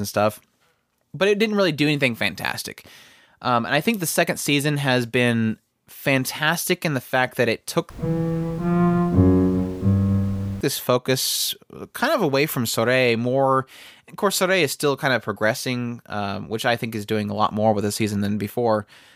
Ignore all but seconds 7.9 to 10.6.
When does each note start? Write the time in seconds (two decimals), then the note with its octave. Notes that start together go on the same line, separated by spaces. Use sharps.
8.00 E3
8.62 F3
9.12 F#2
9.81 G2